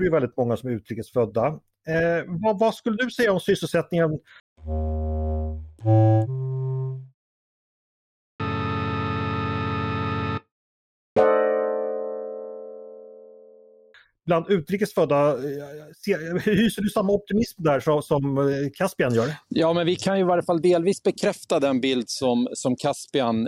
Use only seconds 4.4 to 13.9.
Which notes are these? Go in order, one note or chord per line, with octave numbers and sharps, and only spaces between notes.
D#2
A2
C3
F#2 A2 C#3 A4 D#6
A4 C5 D5 D#5 F#5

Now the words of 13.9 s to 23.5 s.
bland utrikesfödda? Eh, hyser du samma optimism där som, som eh, Caspian gör? Ja, men vi kan ju i varje fall delvis bekräfta den bild som, som Caspian